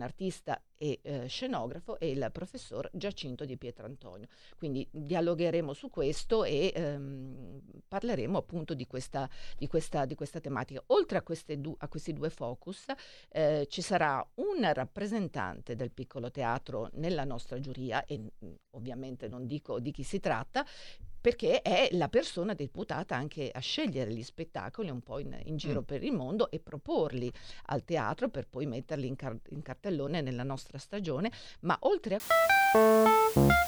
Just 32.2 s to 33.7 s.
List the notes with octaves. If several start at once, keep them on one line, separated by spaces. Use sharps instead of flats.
E5
G5
A3
A4
C#2
F5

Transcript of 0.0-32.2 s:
artista e eh, scenografo, e il professor Giacinto di Pietrantonio. Quindi dialogheremo su questo e ehm, parleremo appunto di questa, di questa, di questa tematica. Oltre a, du- a questi due focus, eh, ci sarà un rappresentante del piccolo teatro nella nostra giuria e mh, ovviamente non dico di chi si tratta, perché è la persona deputata anche a scegliere gli spettacoli un po' in, in giro Mm. per il mondo e proporli al teatro per poi metterli in, car- in cartellone nella nostra stagione, ma oltre a